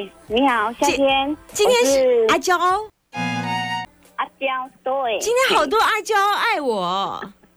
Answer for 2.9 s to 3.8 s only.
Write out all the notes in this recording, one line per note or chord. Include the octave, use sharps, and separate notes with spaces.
A#2 F3 B3 F5 G#5
F#5 A#5